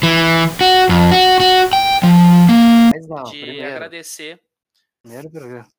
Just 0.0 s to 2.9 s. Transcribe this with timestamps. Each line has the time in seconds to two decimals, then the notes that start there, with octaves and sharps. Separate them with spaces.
0.03 E3
0.61 F#4
0.89 F2
1.11 F#4
1.40 F#4
1.73 G5
2.03 F3
2.49 A#3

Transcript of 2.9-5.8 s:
não, de primeiro. agradecer. Primeiro programa.